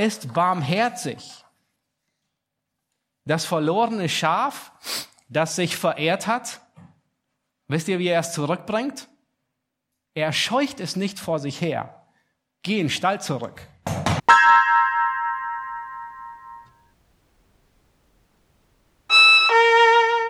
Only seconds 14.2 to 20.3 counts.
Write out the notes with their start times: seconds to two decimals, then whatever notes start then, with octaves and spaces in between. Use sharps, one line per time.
14.29 A#5 C6 E6 G6 G#6
19.11 E6
19.52 A#4